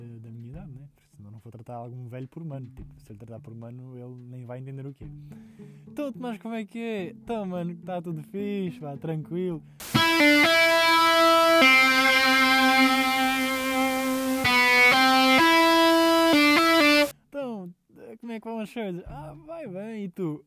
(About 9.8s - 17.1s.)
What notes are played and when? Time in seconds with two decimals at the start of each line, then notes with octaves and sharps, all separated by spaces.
9.96 E4
10.20 D4
10.44 E4
11.61 C4
14.44 B3
14.92 C4
15.38 E4
16.33 D4
16.56 E4
16.80 D4